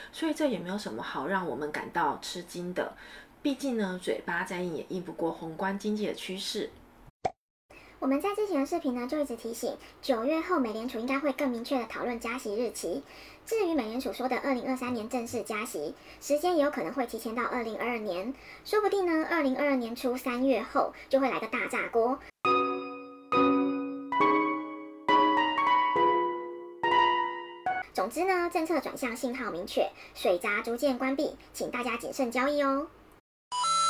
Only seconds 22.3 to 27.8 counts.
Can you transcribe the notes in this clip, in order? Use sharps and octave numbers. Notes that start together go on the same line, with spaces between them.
C#4 F#4 B4 D#6
C#4 F#4 B4 D#6
B5
D#4 G#4 C#5 C#6
D#4 G#4 C#5 B5
A#5
C#6
B5
F4 G#4 B4 B5
F4 G#4 B4 A#5
B5
A#5
F#5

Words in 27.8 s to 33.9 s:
总之呢，政策转向信号明确，水闸逐渐关闭，请大家谨慎交易哦。